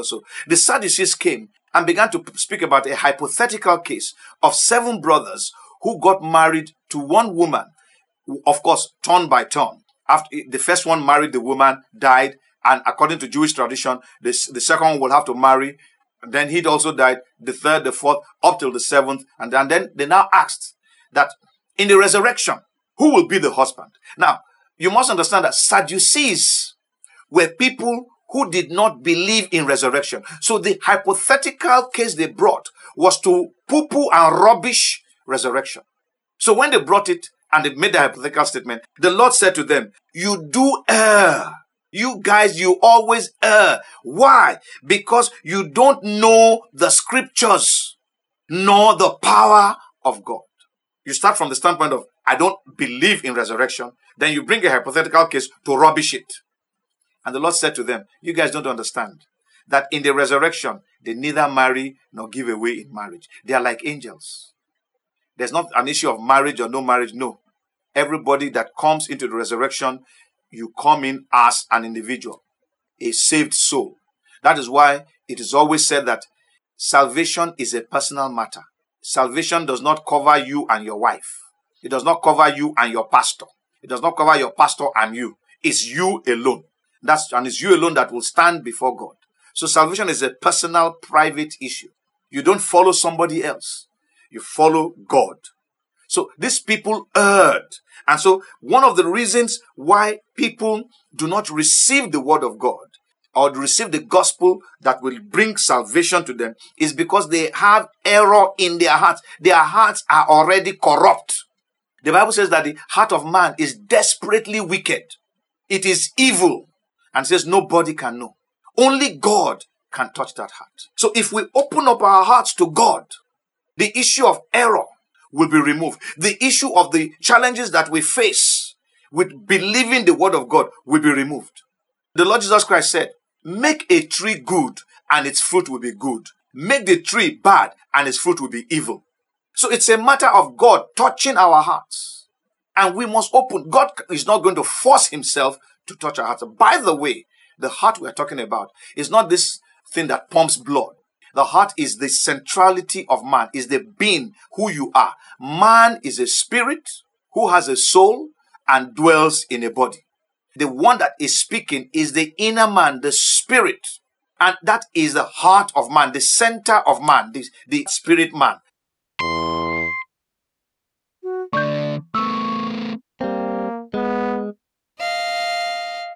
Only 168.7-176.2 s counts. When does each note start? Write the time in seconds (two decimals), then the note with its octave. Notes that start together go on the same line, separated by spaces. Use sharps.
169.20 E2 C6
171.23 F#4
171.53 D3 A3 D5 C#6 G6
172.15 A3 B3 C#6 E6
173.21 G3 A#3 C4
173.94 G#3 B3
175.00 D#5 F5